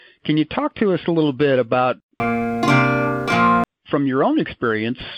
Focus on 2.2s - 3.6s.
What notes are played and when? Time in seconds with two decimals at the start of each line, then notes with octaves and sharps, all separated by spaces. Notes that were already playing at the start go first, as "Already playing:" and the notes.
Already playing: A#2 A#3
2.63 F4
2.68 C3 A#3 D4
3.28 A#2 F3 A#3